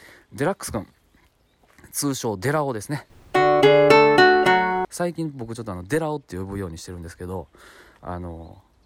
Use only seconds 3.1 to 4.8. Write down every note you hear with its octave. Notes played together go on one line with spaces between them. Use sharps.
D3 F#4
D3 G#4
A3 A4
A3 F#4
F#3 F#4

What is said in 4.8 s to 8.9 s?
最近僕ちょっとあの、デラオって呼ぶようにしてるんですけど、あの、